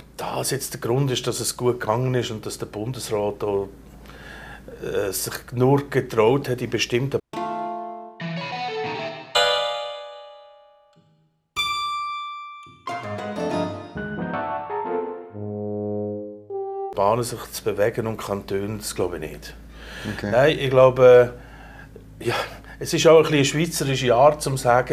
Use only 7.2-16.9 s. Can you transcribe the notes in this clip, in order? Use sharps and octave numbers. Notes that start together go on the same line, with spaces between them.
A3 F4
E3
C#5 B5
B4 F#5
A4
A#2 D#3
G4 E5
B4 D5 D#5 F5 G#5 B5
D6
A#2 F5 C6
G#2
G#3 B4 F#5
F2 A3 D4 A4
A#1 G2 A3 D#4 F4 G#4
D2 D#3 G#3 F#6
F3 B3 D#4 A#5 G6
D5 E5 F#5 A5 C#6 E6
G#4 A5 A#5
B3 C4 F4 A4 A#4
G#2
G4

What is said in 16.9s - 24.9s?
Bahnen sich zu bewegen und Kantonen, das glaube ich nicht. Okay. Nein, ich glaube, ja, es ist auch ein eine schweizerische Art, um zu sagen,